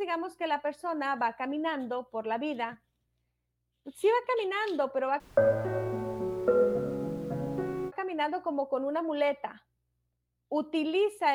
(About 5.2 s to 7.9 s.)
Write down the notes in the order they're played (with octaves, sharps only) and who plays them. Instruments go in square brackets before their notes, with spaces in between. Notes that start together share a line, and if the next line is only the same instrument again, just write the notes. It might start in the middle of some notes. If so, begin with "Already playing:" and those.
[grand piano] A2 [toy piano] C#5
[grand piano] F#4
A3
F#3
[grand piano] G#3 [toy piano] B4
[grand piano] C#3
E3
C#3
F#4